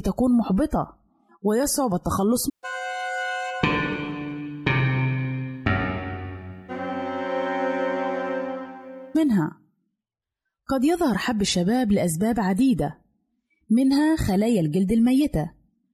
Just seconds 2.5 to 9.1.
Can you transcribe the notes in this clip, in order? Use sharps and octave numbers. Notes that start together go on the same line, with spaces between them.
C5 F#5
D3
C3
F#2
F#2 F#3 C4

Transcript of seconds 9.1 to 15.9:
منها. قد يظهر حب الشباب لأسباب عديدة، منها خلايا الجلد الميتة،